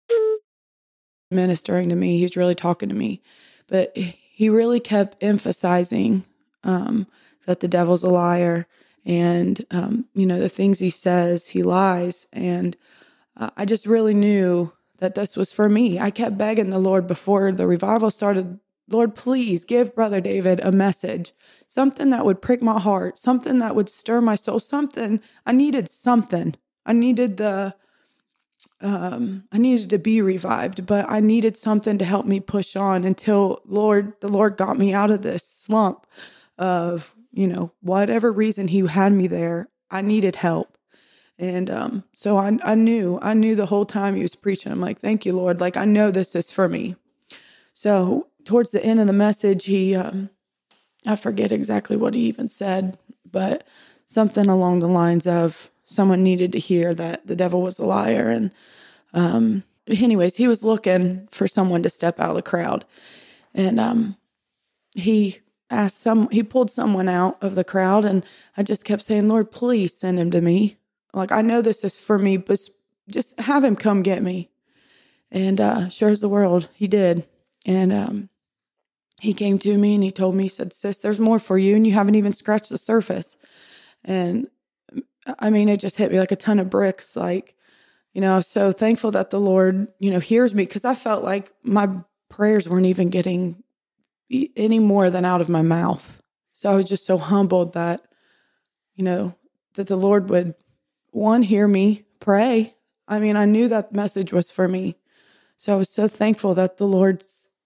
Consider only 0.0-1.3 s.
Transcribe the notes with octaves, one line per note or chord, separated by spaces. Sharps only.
A#4
A4